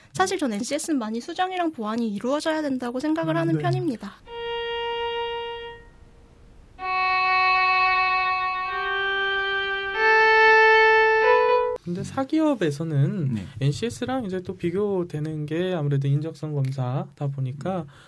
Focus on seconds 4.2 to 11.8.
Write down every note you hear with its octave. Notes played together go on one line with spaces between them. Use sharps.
A#4
F#4
G4
A4
B4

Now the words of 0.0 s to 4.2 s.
사실 전 NCS는 많이 수정이랑 보완이 이루어져야 된다고 생각을 하는 네. 편입니다.